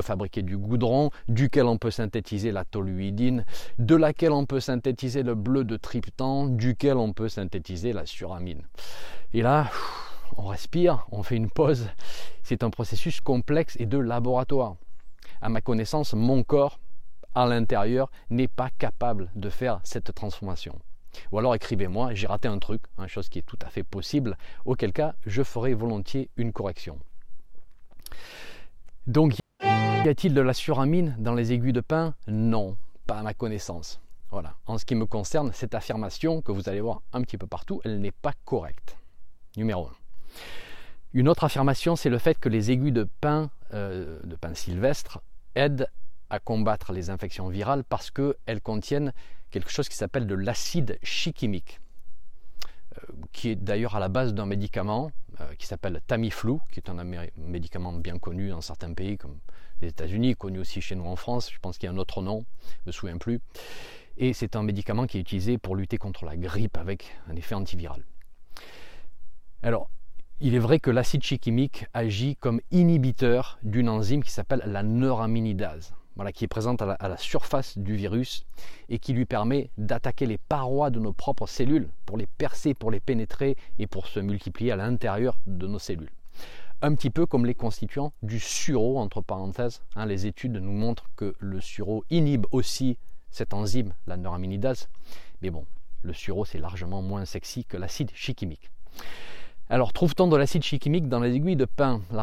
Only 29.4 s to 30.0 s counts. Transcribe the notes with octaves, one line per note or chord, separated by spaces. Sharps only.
A2 E3 G4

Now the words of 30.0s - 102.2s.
y a-t-il de la suramine dans les aiguilles de pin? Non, pas à ma connaissance. Voilà. En ce qui me concerne, cette affirmation que vous allez voir un petit peu partout, elle n'est pas correcte. Numéro 1. Une autre affirmation, c'est le fait que les aiguilles de pin, euh, de pin sylvestre, aident à combattre les infections virales parce qu'elles contiennent quelque chose qui s'appelle de l'acide chichimique. Euh, qui est d'ailleurs à la base d'un médicament euh, qui s'appelle Tamiflu, qui est un médicament bien connu dans certains pays comme les États-Unis, connu aussi chez nous en France. Je pense qu'il y a un autre nom, je ne me souviens plus. Et c'est un médicament qui est utilisé pour lutter contre la grippe avec un effet antiviral. Alors, il est vrai que l'acide chichimique agit comme inhibiteur d'une enzyme qui s'appelle la neuraminidase qui est présente à la, surface du virus et qui lui permet d'attaquer les parois de nos propres cellules pour les percer, pour les pénétrer et pour se multiplier à l'intérieur de nos cellules. Un petit peu comme les constituants du sureau, entre parenthèses. Hein, les études nous montrent que le sureau inhibe aussi cette enzyme, la neuraminidase. Mais bon, le sureau c'est largement moins sexy que l'acide chichimique. Alors, trouve-t-on de l'acide chichimique dans les aiguilles de pin La